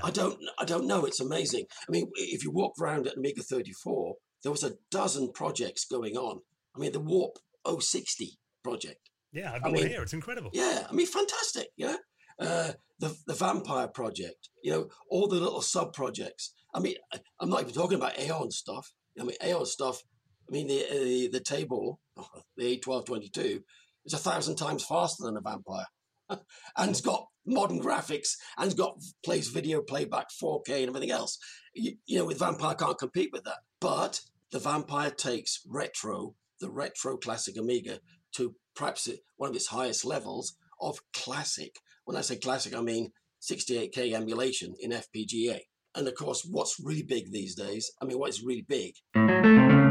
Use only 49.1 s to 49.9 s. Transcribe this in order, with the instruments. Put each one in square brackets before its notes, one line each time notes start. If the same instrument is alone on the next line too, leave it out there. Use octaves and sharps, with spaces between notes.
[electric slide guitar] A2
F#3
A3
C3
C#3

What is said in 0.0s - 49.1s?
I don't, I don't know. It's amazing. I mean, if you walk around at Amiga 34, there was a dozen projects going on. I mean, the Warp 060 project. Yeah, I've got I mean, here. It's incredible. Yeah, I mean, fantastic. Yeah, uh, the the Vampire project. You know, all the little sub projects. I mean, I'm not even talking about Aeon stuff. I mean, Aeon stuff I mean, the the, the table, the A1222, is a thousand times faster than a Vampire, and it's got modern graphics and it's got plays video playback 4K and everything else. You, you know, with Vampire can't compete with that. But the Vampire takes retro, the retro classic Amiga, to perhaps one of its highest levels of classic. When I say classic, I mean 68K emulation in FPGA. And of course, what's really big these days, I mean, what is really big